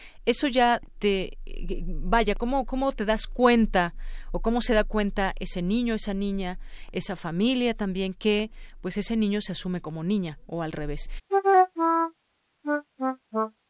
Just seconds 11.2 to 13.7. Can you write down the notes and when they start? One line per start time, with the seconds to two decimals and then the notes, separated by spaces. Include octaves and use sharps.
11.30 G4
11.43 G4
11.53 F#4
11.76 E4
12.64 D4
12.98 C4
13.32 A3